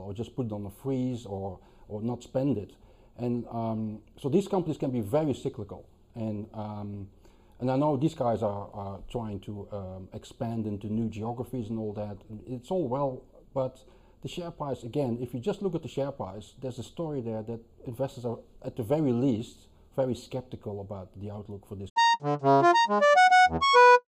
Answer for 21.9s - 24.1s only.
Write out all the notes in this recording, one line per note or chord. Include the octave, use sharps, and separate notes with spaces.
A#5
D3
C#3
F4
A#5
G#3
D5
F#5
F#5
E2
C#6
B4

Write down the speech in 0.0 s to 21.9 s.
or just put it on a freeze, or or not spend it. And um, so these companies can be very cyclical. And um, and I know these guys are, are trying to um, expand into new geographies and all that. It's all well, but the share price, again, if you just look at the share price, there's a story there that investors are, at the very least, very skeptical about the outlook for this